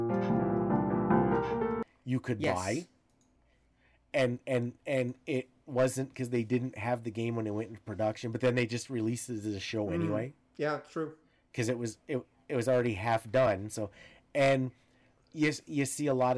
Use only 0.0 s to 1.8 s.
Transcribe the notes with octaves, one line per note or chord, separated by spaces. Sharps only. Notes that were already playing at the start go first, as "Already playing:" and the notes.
Already playing: A#2
F3 G3 F4
C2 F4
E3 E4
A#2
C2 D3 D4
A#2 E3 E4
C2 F3 F4
G3 G4 A#4
A#3
A3 A4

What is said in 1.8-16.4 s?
you could Yes. buy, and and and it wasn't because they didn't have the game when it went into production. But then they just released it as a show Mm. anyway Yeah, true. because it was it, it was already half done. So and you you see a lot